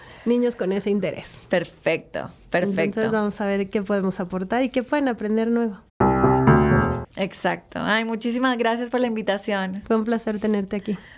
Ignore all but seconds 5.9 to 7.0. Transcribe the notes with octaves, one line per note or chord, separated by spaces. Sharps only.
C2
C3
D2
E1